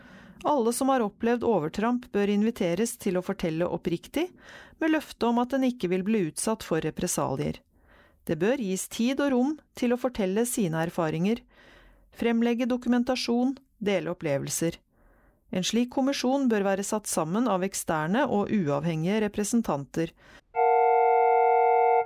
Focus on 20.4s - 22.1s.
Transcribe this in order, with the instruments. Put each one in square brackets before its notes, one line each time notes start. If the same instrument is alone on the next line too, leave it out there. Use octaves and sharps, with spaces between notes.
[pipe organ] A#4 F5 F#5 A5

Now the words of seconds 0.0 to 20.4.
Alle som har opplevd overtramp bør inviteres til å fortelle oppriktig, med løfte om at en ikke vil bli utsatt for represalier. Det bør gis tid og rom til å fortelle sine erfaringer, fremlegge dokumentasjon, dele opplevelser. En slik kommisjon bør være satt sammen av eksterne og uavhengige representanter,